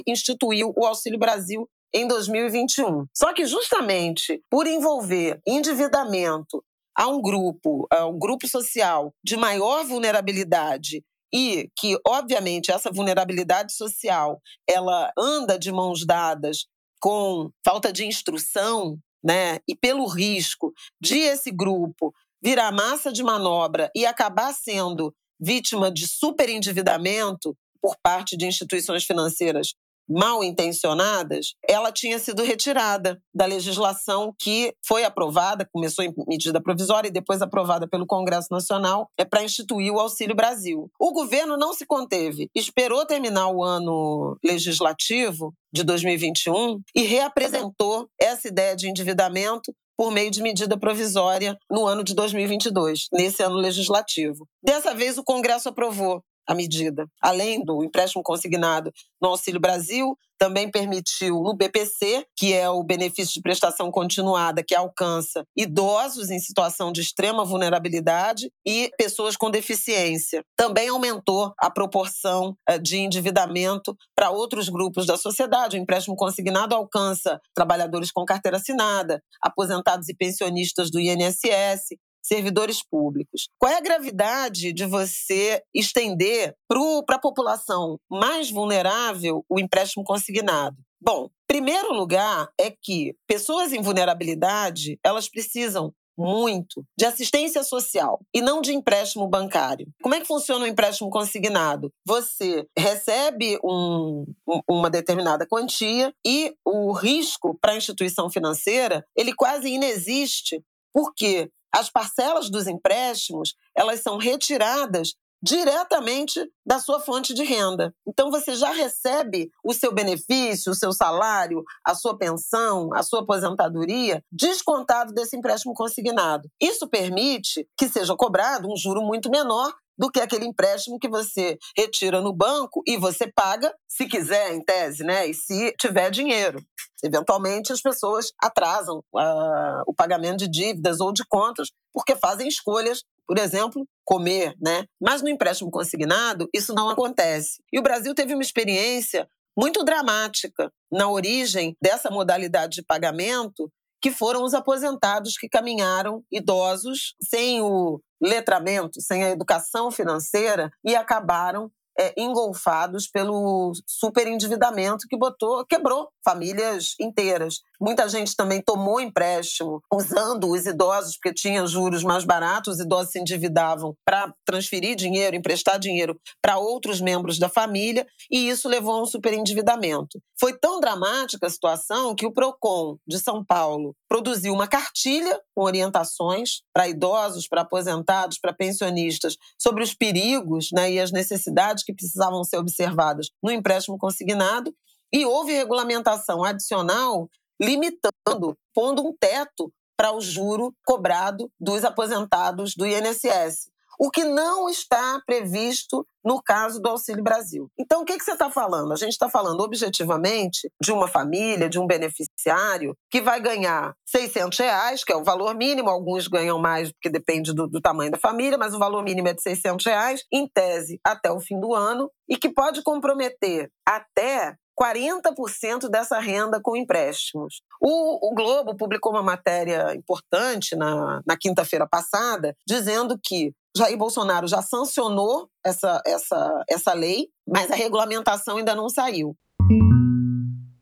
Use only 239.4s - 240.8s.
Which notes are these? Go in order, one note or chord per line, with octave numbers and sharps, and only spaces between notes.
F#2
A3
F#2
B2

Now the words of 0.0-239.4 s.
instituiu o Auxílio Brasil em 2021. Só que justamente por envolver endividamento a um grupo, a um grupo social de maior vulnerabilidade e que, obviamente, essa vulnerabilidade social ela anda de mãos dadas com falta de instrução, né? E pelo risco de esse grupo virar massa de manobra e acabar sendo vítima de superendividamento por parte de instituições financeiras mal intencionadas, ela tinha sido retirada da legislação que foi aprovada, começou em medida provisória e depois aprovada pelo Congresso Nacional, é para instituir o Auxílio Brasil. O governo não se conteve, esperou terminar o ano legislativo de 2021 e reapresentou essa ideia de endividamento por meio de medida provisória no ano de 2022, nesse ano legislativo. Dessa vez, o Congresso aprovou a medida. Além do empréstimo consignado no Auxílio Brasil, também permitiu no BPC, que é o benefício de prestação continuada que alcança idosos em situação de extrema vulnerabilidade e pessoas com deficiência. Também aumentou a proporção eh, de endividamento para outros grupos da sociedade. O empréstimo consignado alcança trabalhadores com carteira assinada, aposentados e pensionistas do INSS, servidores públicos. Qual é a gravidade de você estender para a população mais vulnerável o empréstimo consignado? Bom, primeiro lugar é que pessoas em vulnerabilidade, elas precisam muito de assistência social e não de empréstimo bancário. Como é que funciona o empréstimo consignado? Você recebe um, uma determinada quantia e o risco para a instituição financeira ele quase inexiste. Por quê? As parcelas dos empréstimos elas são retiradas diretamente da sua fonte de renda. Então você já recebe o seu benefício, o seu salário, a sua pensão, a sua aposentadoria descontado desse empréstimo consignado. Isso permite que seja cobrado um juro muito menor do que aquele empréstimo que você retira no banco e você paga, se quiser, em tese, né? E se tiver dinheiro. Eventualmente, as pessoas atrasam uh, o pagamento de dívidas ou de contas porque fazem escolhas, por exemplo, comer, né? Mas no empréstimo consignado, isso não acontece. E o Brasil teve uma experiência muito dramática na origem dessa modalidade de pagamento, que foram os aposentados que caminharam idosos sem o letramento, sem a educação financeira e acabaram é, engolfados pelo superendividamento que botou, quebrou famílias inteiras. Muita gente também tomou empréstimo usando os idosos, porque tinha juros mais baratos, os idosos se endividavam para transferir dinheiro, emprestar dinheiro para outros membros da família, e isso levou a um superendividamento. Foi tão dramática a situação que o PROCON de São Paulo produziu uma cartilha com orientações para idosos, para aposentados, para pensionistas sobre os perigos né, e as necessidades que precisavam ser observadas no empréstimo consignado. E houve regulamentação adicional limitando, pondo um teto para o juro cobrado dos aposentados do INSS o que não está previsto no caso do Auxílio Brasil. Então, o que, que você está falando? A gente está falando objetivamente de uma família, de um beneficiário que vai ganhar 600 reais, que é o valor mínimo, alguns ganham mais porque depende do, do tamanho da família, mas o valor mínimo é de 600 reais, em tese, até o fim do ano, e que pode comprometer até 40% dessa renda com empréstimos. O, o, Globo publicou uma matéria importante na, na quinta-feira passada, dizendo que Jair Bolsonaro já sancionou essa, essa, essa lei, mas a regulamentação ainda não saiu.